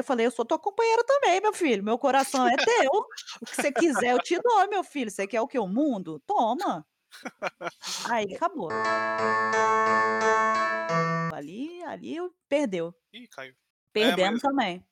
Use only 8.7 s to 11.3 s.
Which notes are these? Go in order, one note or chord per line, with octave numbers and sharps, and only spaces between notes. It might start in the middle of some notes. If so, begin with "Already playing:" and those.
Already playing: A2
E4
A2
A3
A2
A3
E4
E3